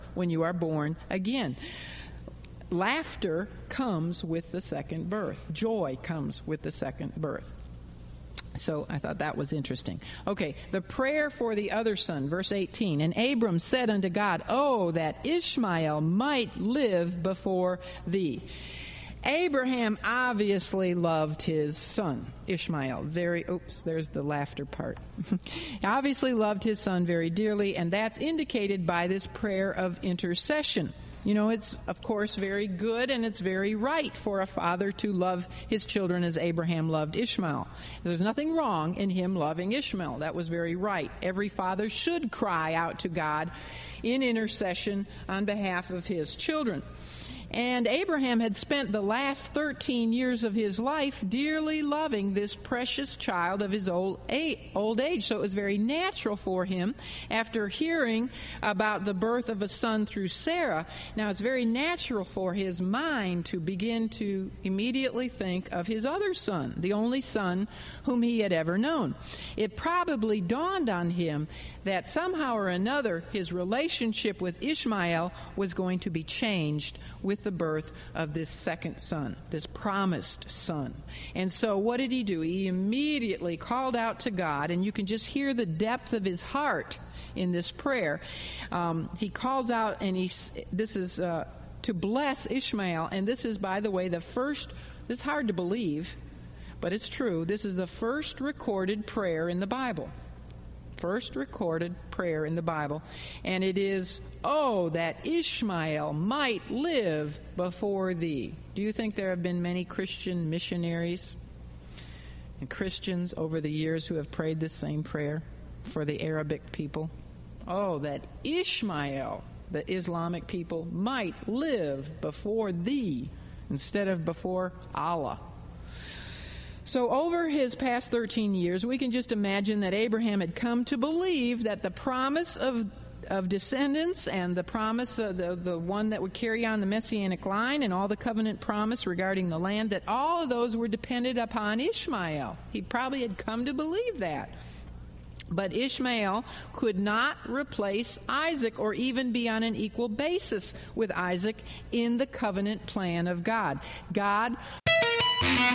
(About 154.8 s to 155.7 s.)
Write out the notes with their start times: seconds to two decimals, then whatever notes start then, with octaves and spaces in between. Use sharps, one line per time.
154.87 E5
155.02 A#4
155.21 B5
155.42 F2
155.56 B3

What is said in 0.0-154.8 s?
when you are born again. Laughter comes with the second birth, joy comes with the second birth. So I thought that was interesting. Okay, the prayer for the other son, verse 18. And Abram said unto God, Oh, that Ishmael might live before thee. Abraham obviously loved his son, Ishmael, very, oops, there's the laughter part. obviously loved his son very dearly, and that's indicated by this prayer of intercession. You know, it's of course very good and it's very right for a father to love his children as Abraham loved Ishmael. There's nothing wrong in him loving Ishmael. That was very right. Every father should cry out to God in intercession on behalf of his children. And Abraham had spent the last 13 years of his life dearly loving this precious child of his old age. So it was very natural for him, after hearing about the birth of a son through Sarah, now it's very natural for his mind to begin to immediately think of his other son, the only son whom he had ever known. It probably dawned on him that somehow or another his relationship with Ishmael was going to be changed with the birth of this second son, this promised son. And so, what did he do? He immediately called out to God, and you can just hear the depth of his heart in this prayer. Um, he calls out, and he this is uh, to bless Ishmael, and this is, by the way, the first. Is hard to believe, but it's true. This is the first recorded prayer in the Bible first recorded prayer in the Bible, and it is, Oh, that Ishmael might live before thee. Do you think there have been many Christian missionaries and Christians over the years who have prayed this same prayer for the Arabic people? Oh, that Ishmael, the Islamic people, might live before thee instead of before Allah. So, over his past 13 years, we can just imagine that Abraham had come to believe that the promise of of descendants and the promise, of the, the one that would carry on the messianic line and all the covenant promise regarding the land, that all of those were dependent upon Ishmael. He probably had come to believe that. But Ishmael could not replace Isaac or even be on an equal basis with Isaac in the covenant plan of God. God